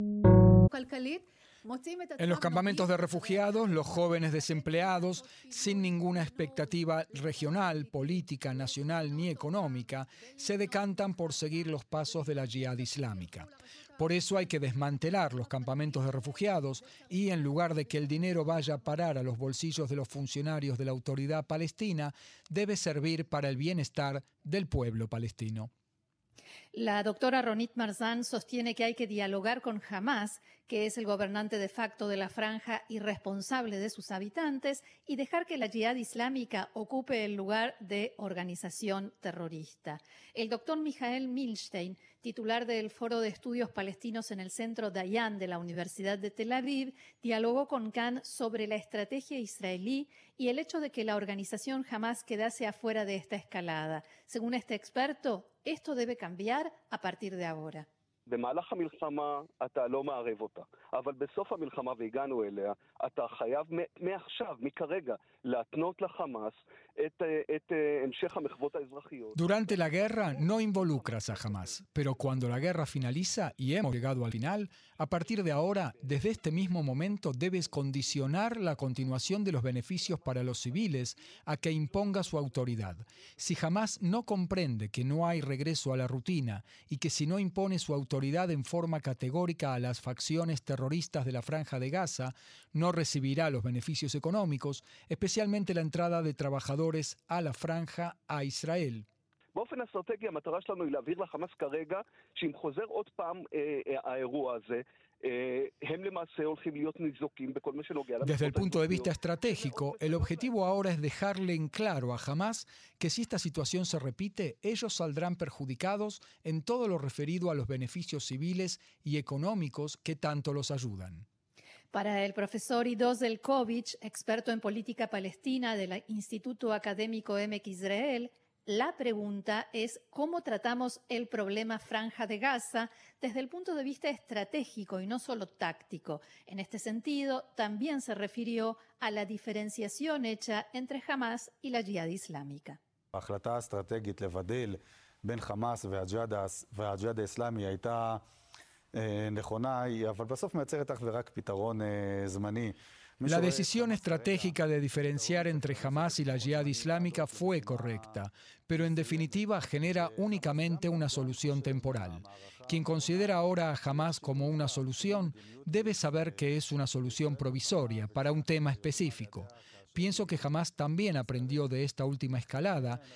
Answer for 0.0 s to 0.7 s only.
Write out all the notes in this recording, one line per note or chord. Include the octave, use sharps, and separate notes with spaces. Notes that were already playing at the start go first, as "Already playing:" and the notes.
Already playing: G#3
A1 A2 E3 F#3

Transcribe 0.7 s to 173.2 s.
כלכלית, En los campamentos de refugiados, los jóvenes desempleados, sin ninguna expectativa regional, política, nacional ni económica, se decantan por seguir los pasos de la yihad islámica. Por eso hay que desmantelar los campamentos de refugiados y en lugar de que el dinero vaya a parar a los bolsillos de los funcionarios de la autoridad palestina, debe servir para el bienestar del pueblo palestino. La doctora Ronit Marzán sostiene que hay que dialogar con Hamas, que es el gobernante de facto de la franja y responsable de sus habitantes, y dejar que la yihad islámica ocupe el lugar de organización terrorista. El doctor Mijael Milstein, titular del Foro de Estudios Palestinos en el Centro Dayan de la Universidad de Tel Aviv, dialogó con Khan sobre la estrategia israelí y el hecho de que la organización Hamas quedase afuera de esta escalada. Según este experto, esto debe cambiar a partir de ahora. במהלך המלחמה אתה לא מערב אותה, אבל בסוף המלחמה, והגענו אליה, אתה חייב מעכשיו, מכרגע, להתנות לחמאס את, את המשך המחוות האזרחיות. Durante la guerra no involucras a Hamas, pero cuando la guerra finaliza y hemos llegado al final, a partir de ahora, desde este mismo momento, debes condicionar la continuación de los beneficios para los civiles a que imponga su autoridad. Si Hamas no comprende que no hay regreso a la rutina y que si no impone su autoridad, en forma categórica a las facciones terroristas de la franja de Gaza, no recibirá los beneficios económicos, especialmente la entrada de trabajadores a la franja a Israel. Desde el punto de vista estratégico, el objetivo ahora es dejarle en claro a Hamas que si esta situación se repite, ellos saldrán perjudicados en todo lo referido a los beneficios civiles y económicos que tanto los ayudan. Para el profesor Ido Zelkovich, experto en política palestina del Instituto Académico MX Israel, la pregunta es cómo tratamos el problema franja de Gaza desde el punto de vista estratégico y no solo táctico. En este sentido, también se refirió a la diferenciación hecha entre Hamas y la yihad islámica. בין חמאס והג'יהאד האסלאמי הייתה נכונה, אבל בסוף מייצרת אך ורק פתרון זמני. la decisión estratégica de diferenciar entre Hamas y la Jihad Islámica fue correcta, pero en definitiva genera únicamente una solución temporal. Quien considera ahora a Hamas como una solución debe saber que es una solución provisoria para un tema específico. Pienso que Hamas también aprendió de esta última escalada